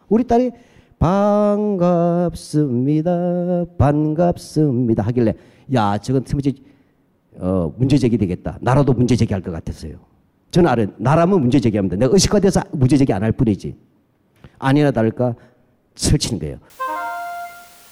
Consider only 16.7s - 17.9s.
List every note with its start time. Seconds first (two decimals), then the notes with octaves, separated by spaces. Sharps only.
16.80 C5
16.87 D#4
16.95 F5